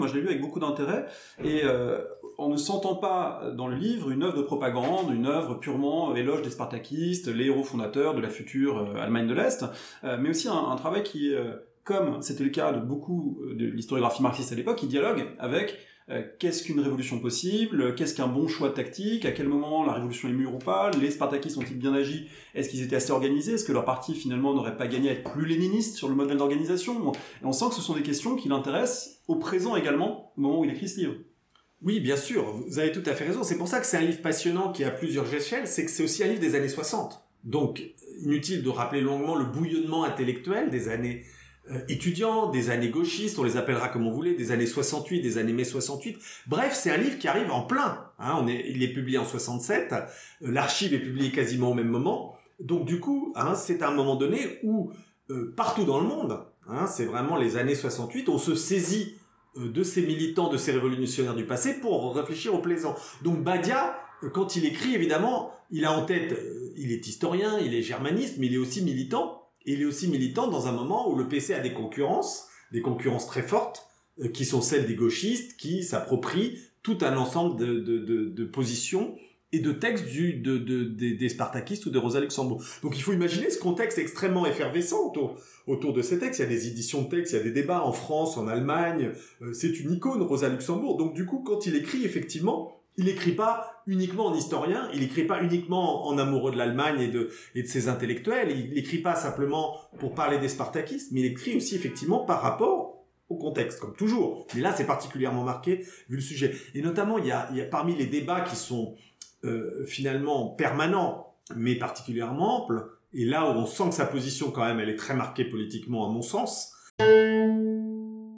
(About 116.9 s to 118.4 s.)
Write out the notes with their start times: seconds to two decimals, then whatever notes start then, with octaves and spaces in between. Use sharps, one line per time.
117.00 A3